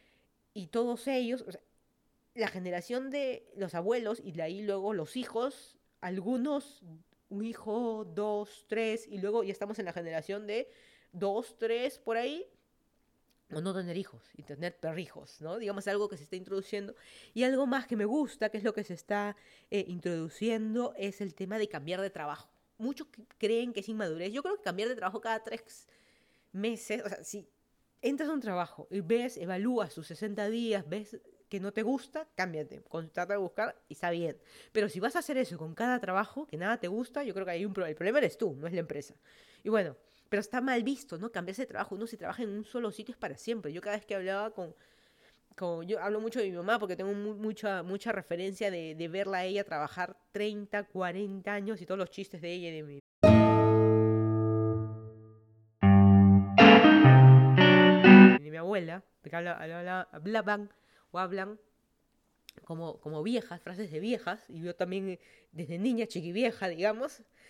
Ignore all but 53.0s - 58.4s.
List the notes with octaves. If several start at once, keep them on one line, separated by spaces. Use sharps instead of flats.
A2 A4 D#5
G2
G#3 A#3 C#4 A4 B4 F5
D#4
C3
F#3 D4
G3 B3 F#4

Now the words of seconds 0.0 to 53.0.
y todos ellos, o sea, la generación de los abuelos, y de ahí luego los hijos, algunos, un hijo, dos, tres, y luego ya estamos en la generación de dos, tres, por ahí, o no tener hijos y tener perrijos, ¿no? Digamos algo que se está introduciendo. Y algo más que me gusta, que es lo que se está eh, introduciendo, es el tema de cambiar de trabajo. Muchos creen que es inmadurez. Yo creo que cambiar de trabajo cada tres meses, o sea, si entras a un trabajo y ves, evalúas tus 60 días, ves que no te gusta, cámbiate, trata de buscar y está bien. Pero si vas a hacer eso con cada trabajo, que nada te gusta, yo creo que hay un problema. El problema eres tú, no es la empresa. Y bueno, pero está mal visto, ¿no? Cambiarse de trabajo. Uno si trabaja en un solo sitio es para siempre. Yo cada vez que hablaba con... con yo hablo mucho de mi mamá porque tengo mucha, mucha referencia de, de, verla a ella trabajar 30, 40 años y todos los chistes de ella y de mi,